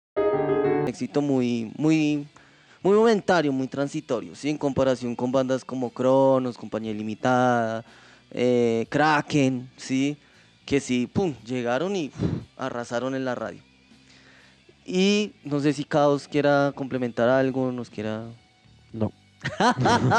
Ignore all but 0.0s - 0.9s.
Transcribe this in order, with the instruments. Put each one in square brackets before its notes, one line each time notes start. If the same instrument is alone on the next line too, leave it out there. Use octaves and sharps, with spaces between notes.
[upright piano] D#4 [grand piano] G#4
[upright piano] D3 [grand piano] G4
[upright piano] D3 [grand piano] G#4
[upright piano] D3 [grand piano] F#4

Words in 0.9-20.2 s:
éxito muy, muy, muy momentario, muy transitorio, ¿sí? En comparación con bandas como Cronos, Compañía Limitada, eh, Kraken, ¿sí? Que sí, pum, llegaron y arrasaron en la radio. Y no sé si Caos quiera complementar algo, nos quiera... No.